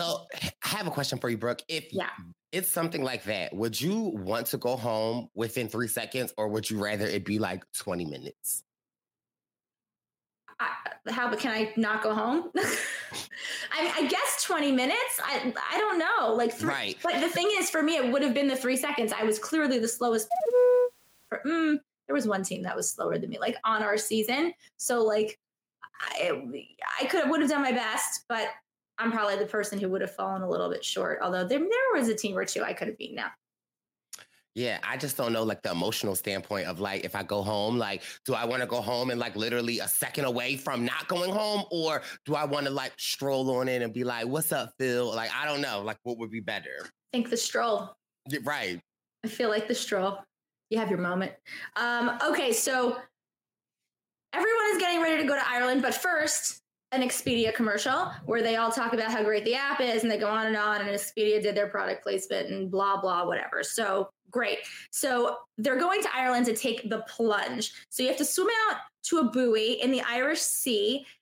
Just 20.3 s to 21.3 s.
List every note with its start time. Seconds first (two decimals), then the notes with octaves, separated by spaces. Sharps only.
20.31 F5
20.36 F#5
20.41 D#5
20.47 A#4
20.52 B4